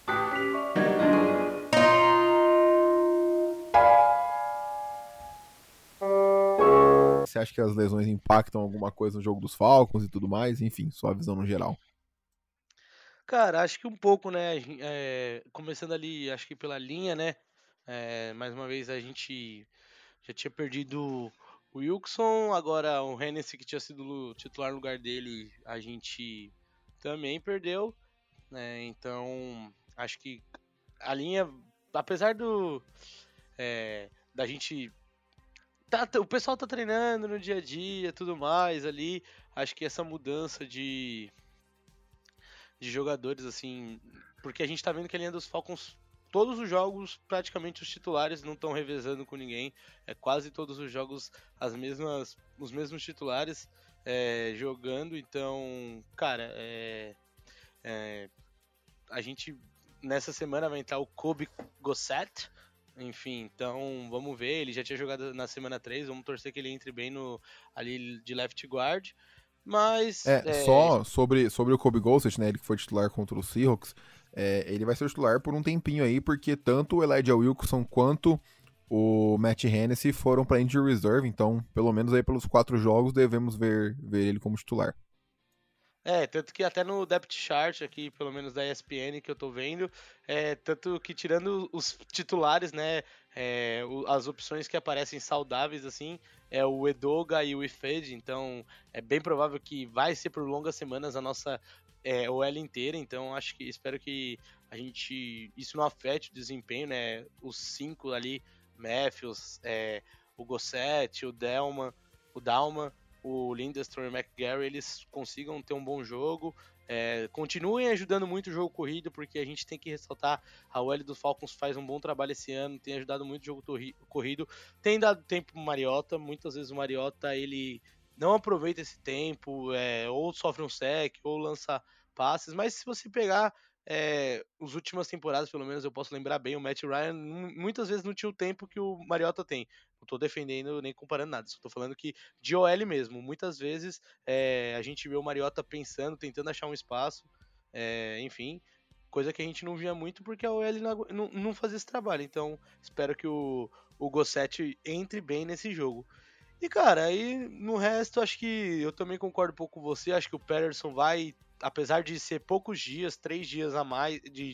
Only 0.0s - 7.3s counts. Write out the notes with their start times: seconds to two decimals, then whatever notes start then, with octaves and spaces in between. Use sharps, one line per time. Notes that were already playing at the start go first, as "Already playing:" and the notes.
0.08 A1 G4 A5 D6 D#6 F#6 B6
0.31 C#4 G4 B6 F7
0.54 D5 E5 C#6
0.76 F#3 G3 A#3 D4 D#4 F#4 G4 G#6
0.99 G1 G3 D4 E4 F4 D#5
1.13 G#4 C#6
1.73 D#4 F4
3.74 D5 F5 G#5 B5
6.02 G3
6.58 C#2 G#4 C#6 E6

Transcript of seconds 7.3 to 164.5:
Você acha que as lesões impactam alguma coisa no jogo dos Falcons e tudo mais? Enfim, sua visão no geral. Cara, acho que um pouco, né? É, começando ali, acho que pela linha, né? É, mais uma vez a gente já tinha perdido o Wilson, agora o Hennessy, que tinha sido titular no lugar dele, a gente também perdeu. Né? Então, acho que a linha, apesar do. É, da gente. Tá, o pessoal tá treinando no dia a dia tudo mais ali. Acho que essa mudança de. de jogadores, assim. Porque a gente tá vendo que a linha dos Falcons todos os jogos, praticamente os titulares não estão revezando com ninguém. É quase todos os jogos as mesmas, os mesmos titulares é, jogando. Então, cara, é, é, a gente nessa semana vai entrar o Kobe Gossett. Enfim, então vamos ver. Ele já tinha jogado na semana 3. Vamos torcer que ele entre bem no ali de left guard. Mas. É, é... só sobre, sobre o Kobe Gossett, né? Ele que foi titular contra o Seahawks. É, ele vai ser titular por um tempinho aí, porque tanto o Elijah Wilson quanto o Matt Hennessy foram para injury reserve, então pelo menos aí pelos quatro jogos devemos ver, ver ele como titular. É, tanto que até no depth chart aqui, pelo menos da ESPN que eu tô vendo, é, tanto que tirando os titulares, né, é, as opções que aparecem saudáveis, assim, é o Edoga e o Ifed, então é bem provável que vai ser por longas semanas a nossa é, OL inteira, então acho que espero que a gente isso não afete o desempenho, né? Os cinco ali, Matthews, é, o Gosset, o Delman, o Dalman, o Lindstrom e o McGarry, eles consigam ter um bom jogo. É, continuem ajudando muito o jogo corrido, porque a gente tem que ressaltar, a OL dos Falcons faz um bom trabalho esse ano, tem ajudado muito o jogo corrido, tem dado tempo pro Mariota, muitas vezes o Mariota ele não aproveita esse tempo, é, ou sofre um sec, ou lança passes, mas se você pegar é, as últimas temporadas, pelo menos eu posso lembrar bem, o Matt Ryan muitas vezes não tinha o tempo que o Mariota tem. Não tô defendendo nem comparando nada, só tô falando que de OL mesmo, muitas vezes é, a gente vê o Mariota pensando, tentando achar um espaço, é, enfim, coisa que a gente não via muito porque a OL não, não fazia esse trabalho. Então, espero que o, o Gosset entre bem nesse jogo. E, cara, aí no resto, acho que eu também concordo um pouco com você. Acho que o Patterson vai, apesar de ser poucos dias, três dias a mais de